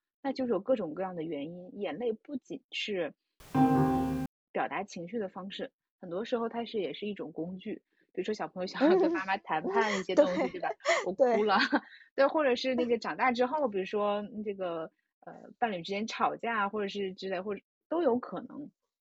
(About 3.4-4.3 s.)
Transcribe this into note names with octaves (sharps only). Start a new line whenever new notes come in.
D#3 C4
D#2
D#2